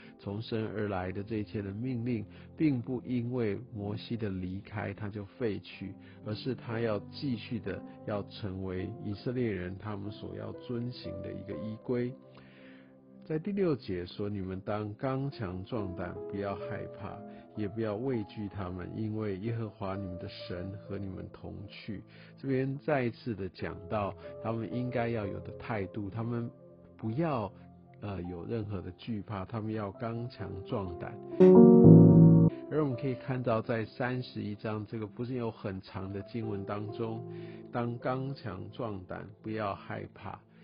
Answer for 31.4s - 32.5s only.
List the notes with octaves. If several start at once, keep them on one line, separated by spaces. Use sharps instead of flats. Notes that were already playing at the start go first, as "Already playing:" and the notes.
Already playing: F#3 D4
A#3
A1
A1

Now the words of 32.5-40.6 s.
而我们可以看到，在三十一章这个不是有很长的经文当中，当刚强壮胆，不要害怕。